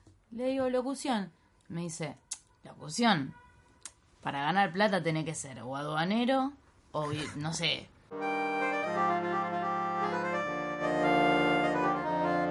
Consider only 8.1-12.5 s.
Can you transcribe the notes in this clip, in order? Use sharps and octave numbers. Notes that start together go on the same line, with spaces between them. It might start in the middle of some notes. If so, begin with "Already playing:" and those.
Already playing: G2 D#3
G5
C5
D5
G#2 F3 D#5
G4
F4
F4
G4
F4
F4
G4
G#4
B4
C5
D5
D#2 D3 F3
D#5
F5
D#5
B4
G4
F4
F2 D3 F3 D#4
F4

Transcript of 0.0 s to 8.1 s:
Le digo, locución. Me dice, locución. Para ganar plata tenés que ser o aduanero o, no sé,